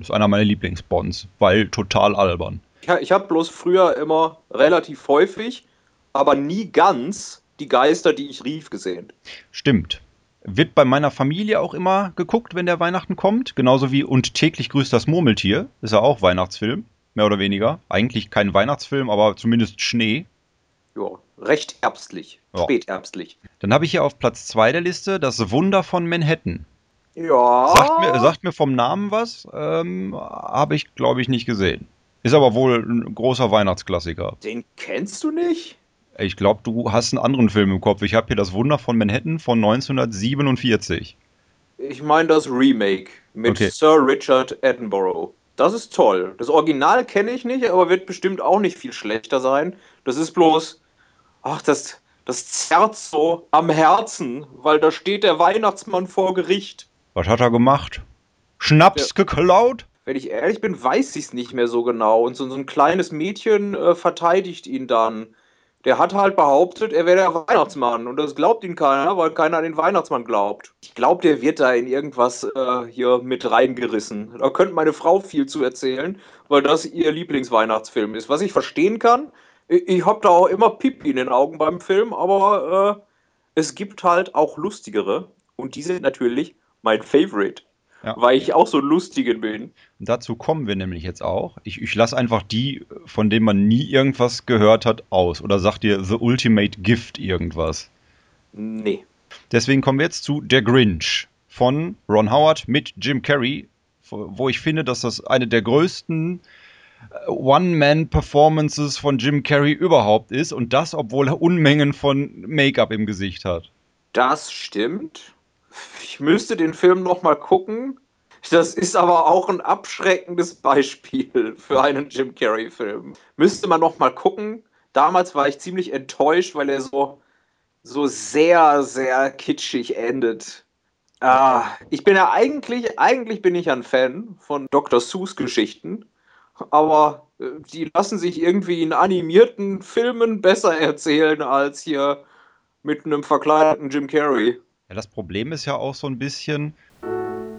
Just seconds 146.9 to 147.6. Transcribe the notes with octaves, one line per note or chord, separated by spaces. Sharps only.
A2 F#4 A4
A3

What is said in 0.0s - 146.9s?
Ist einer meiner Lieblingsbonds, weil total albern. Ich, ha- ich habe bloß früher immer relativ häufig, aber nie ganz die Geister, die ich rief, gesehen. Stimmt. Wird bei meiner Familie auch immer geguckt, wenn der Weihnachten kommt. Genauso wie Und täglich grüßt das Murmeltier. Ist ja auch Weihnachtsfilm. Mehr oder weniger. Eigentlich kein Weihnachtsfilm, aber zumindest Schnee. Ja, recht herbstlich, Ja. spätherbstlich. Dann habe ich hier auf Platz 2 der Liste das Wunder von Manhattan. Ja. Sagt mir, sagt mir vom Namen was. Ähm, habe ich, glaube ich, nicht gesehen. Ist aber wohl ein großer Weihnachtsklassiker. Den kennst du nicht? Ich glaube, du hast einen anderen Film im Kopf. Ich habe hier das Wunder von Manhattan von 1947. Ich meine das Remake mit Okay. Sir Richard Attenborough. Das ist toll. Das Original kenne ich nicht, aber wird bestimmt auch nicht viel schlechter sein. Das ist bloß, ach, das, das zerrt so am Herzen, weil da steht der Weihnachtsmann vor Gericht. Was hat er gemacht? Schnaps geklaut? Wenn ich ehrlich bin, weiß ich es nicht mehr so genau. Und so, so ein kleines Mädchen äh, verteidigt ihn dann. Der hat halt behauptet, er wäre der Weihnachtsmann. Und das glaubt ihn keiner, weil keiner an den Weihnachtsmann glaubt. Ich glaube, der wird da in irgendwas äh, hier mit reingerissen. Da könnte meine Frau viel zu erzählen, weil das ihr Lieblingsweihnachtsfilm ist. Was ich verstehen kann, ich, ich habe da auch immer Pipi in den Augen beim Film, aber äh, es gibt halt auch lustigere. Und die sind natürlich mein Favorite. Ja. Weil ich auch so lustige bin. Dazu kommen wir nämlich jetzt auch. Ich, ich lasse einfach die, von denen man nie irgendwas gehört hat, aus. Oder sagt dir The Ultimate Gift irgendwas. Nee. Deswegen kommen wir jetzt zu Der Grinch von Ron Howard mit Jim Carrey, wo wo ich finde, dass das eine der größten äh, One-Man-Performances von Jim Carrey überhaupt ist. Und das, obwohl er Unmengen von Make-up im Gesicht hat. Das stimmt. Ich müsste den Film noch mal gucken. Das ist aber auch ein abschreckendes Beispiel für einen Jim Carrey-Film. Müsste man noch mal gucken. Damals war ich ziemlich enttäuscht, weil er so, so sehr, sehr kitschig endet. Ah, ich bin ja eigentlich, eigentlich bin ich ein Fan von Dr. Seuss Geschichten, aber äh, die lassen sich irgendwie in animierten Filmen besser erzählen als hier mit einem verkleideten Jim Carrey. Ja, das Problem ist ja auch so ein bisschen,